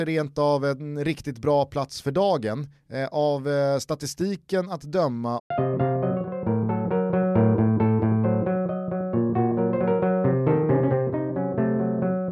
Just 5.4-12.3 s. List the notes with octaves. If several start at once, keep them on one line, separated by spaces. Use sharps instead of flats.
F5
C3 D#5
C3 F5
F#3 D#5
C#5
F#3
C5
A2 A#4
F#3 A4
F#3 A#4
F#3
A2 A#4
A2
A2 A4
A2
F#3 C5
F#3
F#3 D#5
F#3
A#2 C#5
A#2 F#4
F#3 A#4
C5
F#3
A#4
F#3
C3
D#3 A4
C3 C#4
C#4
C3 C4
C3 D#4
F#3 C#4
C3 A3
F#3
F#3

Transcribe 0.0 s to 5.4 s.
rent av en riktigt bra plats för dagen. Eh, av eh, statistiken att döma